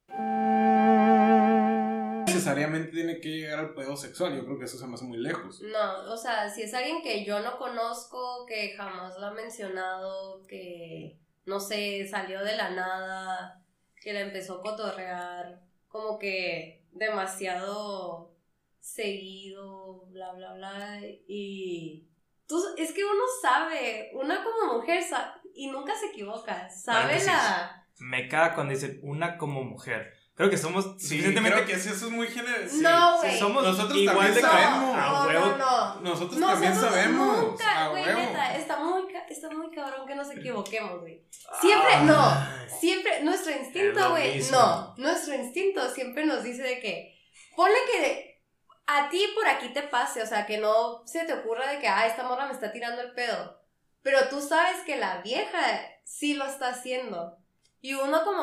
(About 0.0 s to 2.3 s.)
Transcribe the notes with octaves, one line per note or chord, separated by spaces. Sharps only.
A3 G5